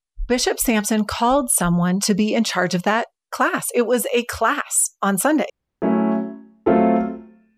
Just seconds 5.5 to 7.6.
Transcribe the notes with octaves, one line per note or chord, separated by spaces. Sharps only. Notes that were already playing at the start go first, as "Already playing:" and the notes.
F#3 A3 C#4 E4
F#3 A3 C4 F4 A4